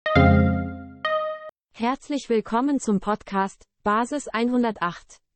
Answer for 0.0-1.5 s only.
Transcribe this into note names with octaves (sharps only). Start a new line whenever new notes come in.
D#5
F2 C#3 G#3 C4 F5
D#5